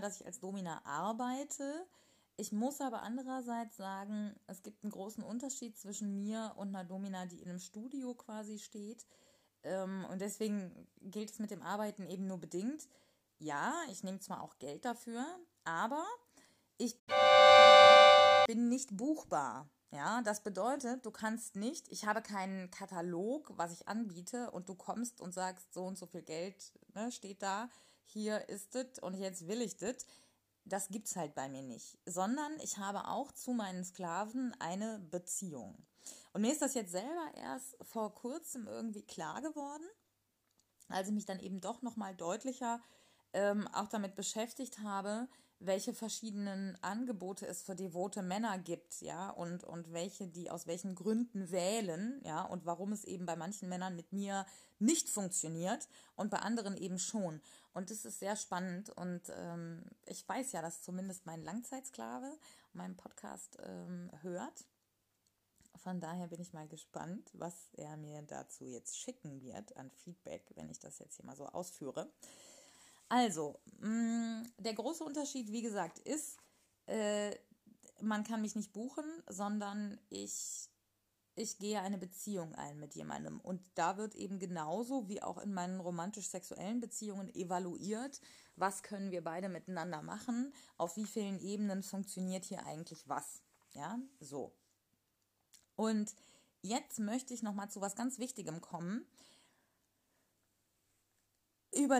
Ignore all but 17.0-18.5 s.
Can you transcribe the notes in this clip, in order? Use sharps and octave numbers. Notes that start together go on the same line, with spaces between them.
C5 D5 F#5 G5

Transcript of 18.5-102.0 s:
bin nicht buchbar. Ja, das bedeutet, du kannst nicht, ich habe keinen Katalog, was ich anbiete und du kommst und sagst, so und so viel Geld ne, steht da, hier ist es und jetzt will ich das. Das gibt's halt bei mir nicht, sondern ich habe auch zu meinen Sklaven eine Beziehung. Und mir ist das jetzt selber erst vor kurzem irgendwie klar geworden, als ich mich dann eben doch nochmal deutlicher ähm, auch damit beschäftigt habe, welche verschiedenen Angebote es für devote Männer gibt, ja, und, und welche die aus welchen Gründen wählen, ja, und warum es eben bei manchen Männern mit mir nicht funktioniert und bei anderen eben schon. Und das ist sehr spannend und ähm, ich weiß ja, dass zumindest mein Langzeitsklave meinen Podcast ähm, hört. Von daher bin ich mal gespannt, was er mir dazu jetzt schicken wird an Feedback, wenn ich das jetzt hier mal so ausführe. Also, mh, mm, der große Unterschied, wie gesagt, ist, äh, man kann mich nicht buchen, sondern ich, ich gehe eine Beziehung ein mit jemandem. Und da wird eben genauso wie auch in meinen romantisch-sexuellen Beziehungen evaluiert, was können wir beide miteinander machen, auf wie vielen Ebenen funktioniert hier eigentlich was. Ja, so. Und jetzt möchte ich nochmal zu was ganz Wichtigem kommen über